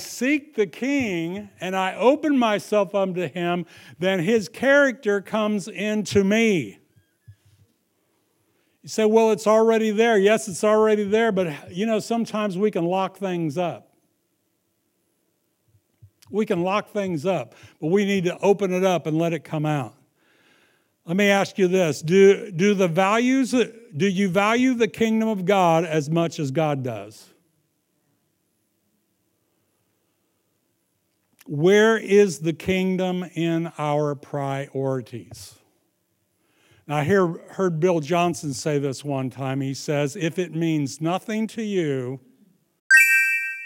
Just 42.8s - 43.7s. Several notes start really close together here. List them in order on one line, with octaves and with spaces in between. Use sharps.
G6 A#6 E7 D7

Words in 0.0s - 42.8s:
seek the king and I open myself unto him, then his character comes into me. You say, well, it's already there. Yes, it's already there, but you know, sometimes we can lock things up. We can lock things up, but we need to open it up and let it come out. Let me ask you this do, do the values do you value the kingdom of God as much as God does? Where is the kingdom in our priorities? Now, I hear, heard Bill Johnson say this one time. He says, If it means nothing to you,